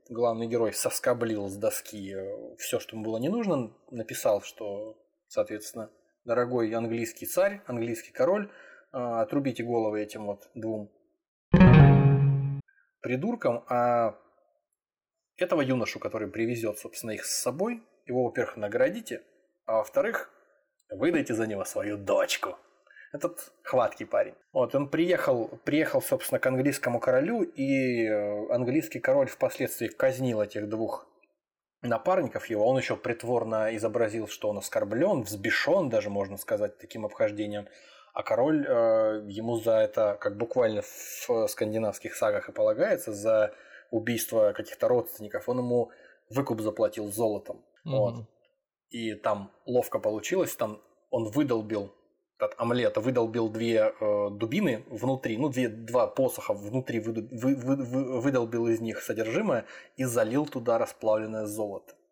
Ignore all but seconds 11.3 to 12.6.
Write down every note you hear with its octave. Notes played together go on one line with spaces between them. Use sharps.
F3
F#3
B2
D#3
C#3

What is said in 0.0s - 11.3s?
Главный герой соскоблил с доски э, все, что ему было не нужно, написал, что, соответственно, дорогой английский царь, английский король, э, отрубите головы этим вот двум